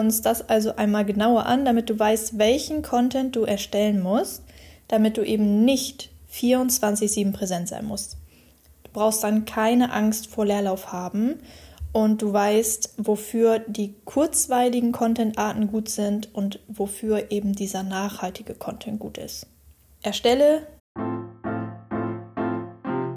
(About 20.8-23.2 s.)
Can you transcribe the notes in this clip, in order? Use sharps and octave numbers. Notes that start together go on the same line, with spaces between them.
A2 F3 C4 F4 A4
A2 F3 C4 F4 A4
A2 F3 C4 F4 A4
A2 F3 C4 F4 A4
C3 F3 C4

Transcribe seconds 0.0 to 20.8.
uns das also einmal genauer an, damit du weißt, welchen Content du erstellen musst, damit du eben nicht 24/7 präsent sein musst. Du brauchst dann keine Angst vor Leerlauf haben und du weißt, wofür die kurzweiligen Content-Arten gut sind und wofür eben dieser nachhaltige Content gut ist. Erstelle